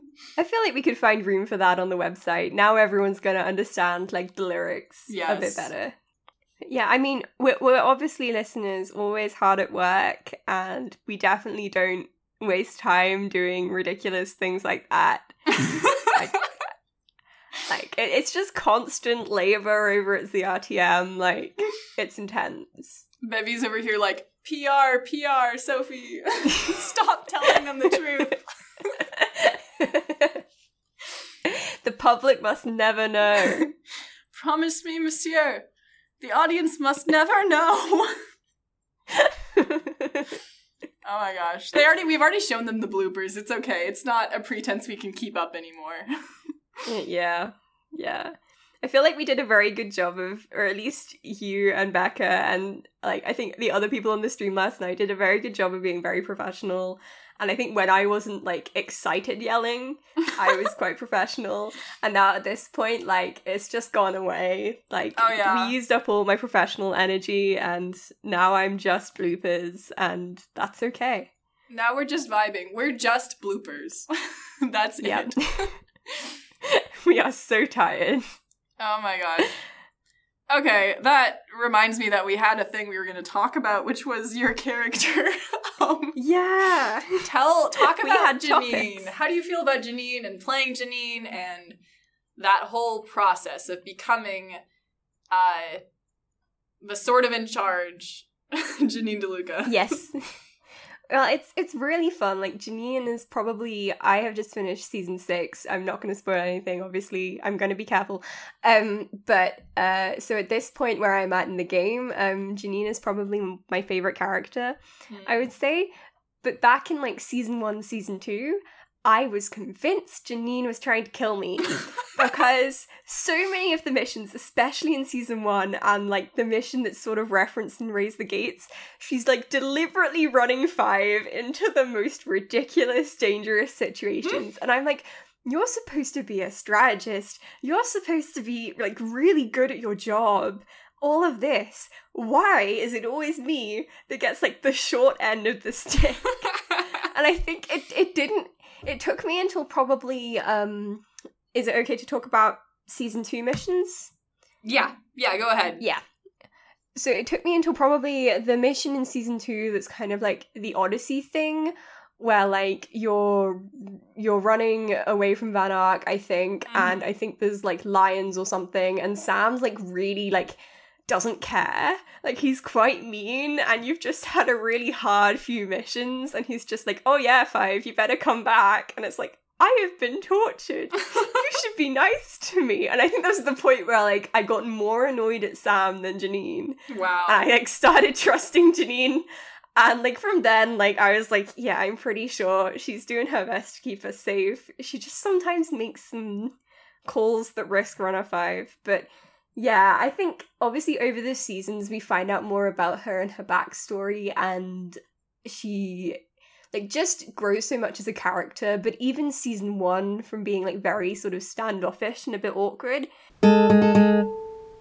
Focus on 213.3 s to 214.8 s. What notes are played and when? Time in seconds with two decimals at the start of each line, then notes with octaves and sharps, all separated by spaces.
213.43 G#3 A4
213.70 G#3
213.82 A4
213.95 G#3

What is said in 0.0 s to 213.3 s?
I feel like we could find room for that on the website. Now everyone's going to understand like the lyrics a bit better. Yeah, I mean, we're, we're obviously listeners always hard at work, and we definitely don't waste time doing ridiculous things like that. Like, it, it's just constant labor over at the RTM. Like, it's intense. Bevy's over here like PR, PR, Sophie, stop telling them the truth. the public must never know. Promise me, monsieur, the audience must never know. Oh my gosh. They already we've already shown them the bloopers. It's okay. It's not a pretense we can keep up anymore. Yeah, yeah. I feel like we did a very good job of, or at least you and Becca, and like I think the other people on the stream last night did a very good job of being very professional. And I think when I wasn't like excited yelling, I was quite professional. And now at this point, like it's just gone away. Like Oh, yeah. we used up all my professional energy, and now I'm just bloopers, and that's okay. now we're just vibing. We're just bloopers. That's it. we are so tired. Oh my god. Okay, that reminds me that we had a thing we were going to talk about, which was your character. um, Yeah. tell talk about Janine. topics. How do you feel about Janine and playing Janine and that whole process of becoming uh the sort of in charge Janine DeLuca? yes. Well, it's it's really fun. Like Janine is probably I have just finished season six. I'm not going to spoil anything. Obviously, I'm going to be careful. Um, but uh, so at this point where I'm at in the game, um, Janine is probably my favorite character. I would say. But back in like season one, season two, I was convinced Janine was trying to kill me because so many of the missions, especially in season one, and like the mission that's sort of referenced in Raise the Gates, she's like deliberately running five into the most ridiculous, dangerous situations. Mm. and I'm like, you're supposed to be a strategist. You're supposed to be like really good at your job. All of this. Why is it always me that gets like the short end of the stick? and I think it it didn't. It took me until probably. um Is it okay to talk about season two missions? yeah, yeah, go ahead. Yeah. So it took me until probably the mission in season two that's kind of like the Odyssey thing, where like you're you're running away from Van Ark, I think, Mhm. and I think there's like lions or something, and Sam's like really like doesn't care. Like he's quite mean, and you've just had a really hard few missions, and he's just like, Oh yeah, five, you better come back. And it's like, I have been tortured. you should be nice to me. And I think that was the point where like I got more annoyed at Sam than Janine. Wow. And I like started trusting Janine. And like from then, like I was like, yeah, I'm pretty sure she's doing her best to keep us safe. She just sometimes makes some calls that risk runner five. But yeah, I think obviously over the seasons we find out more about her and her backstory and she like just grows so much as a character, but even season one from being like very sort of standoffish and a bit awkward